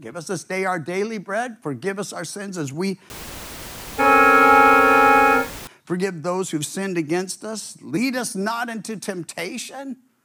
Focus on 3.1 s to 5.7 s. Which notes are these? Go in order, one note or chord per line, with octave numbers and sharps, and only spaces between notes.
C4 C#4 A4 A#4 G#5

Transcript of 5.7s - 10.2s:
forgive those who've sinned against us. Lead us not into temptation.